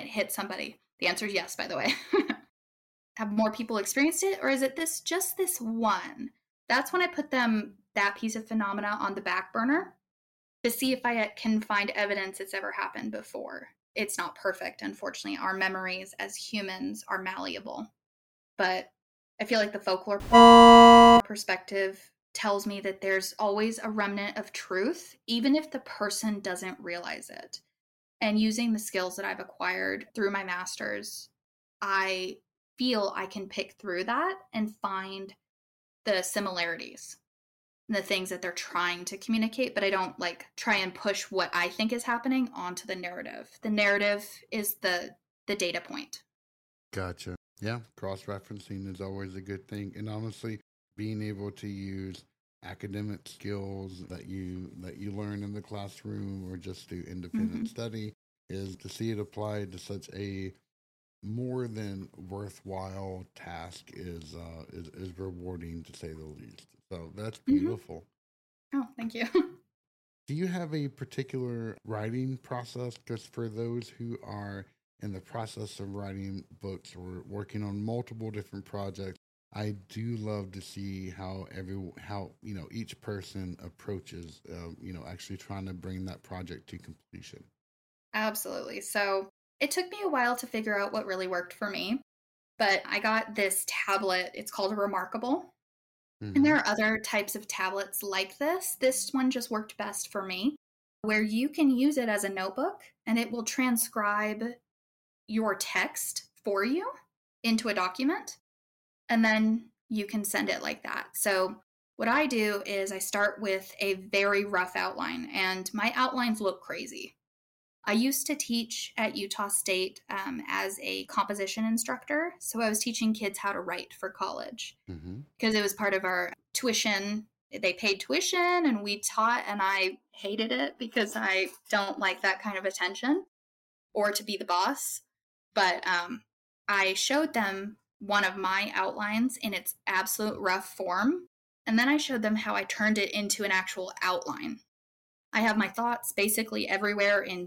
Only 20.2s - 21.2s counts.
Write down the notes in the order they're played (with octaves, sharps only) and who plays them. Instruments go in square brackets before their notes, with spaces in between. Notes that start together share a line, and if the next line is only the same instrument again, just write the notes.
[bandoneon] A#3 B5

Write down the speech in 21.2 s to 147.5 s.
perspective tells me that there's always a remnant of truth, even if the person doesn't realize it. And using the skills that I've acquired through my master's, I feel I can pick through that and find the similarities the things that they're trying to communicate, but I don't like try and push what I think is happening onto the narrative. The narrative is the the data point. Gotcha. Yeah, cross referencing is always a good thing. And honestly, being able to use academic skills that you that you learn in the classroom or just do independent mm-hmm. study is to see it applied to such a more than worthwhile task is uh is, is rewarding to say the least. So that's mm-hmm. beautiful. Mm-hmm. Oh, thank you. Do you have a particular writing process just for those who are in the process of writing books or working on multiple different projects? I do love to see how every how you know each person approaches um, you know actually trying to bring that project to completion. Absolutely. So it took me a while to figure out what really worked for me, but I got this tablet. It's called Remarkable. Mm-hmm. And there are other types of tablets like this. This one just worked best for me, where you can use it as a notebook and it will transcribe your text for you into a document, and then you can send it like that. So, what I do is I start with a very rough outline, and my outlines look crazy. I used to teach at Utah State um, as a composition instructor. So I was teaching kids how to write for college because mm-hmm. it was part of our tuition. They paid tuition and we taught, and I hated it because I don't like that kind of attention or to be the boss. But um, I showed them one of my outlines in its absolute rough form. And then I showed them how I turned it into an actual outline. I have my thoughts basically everywhere in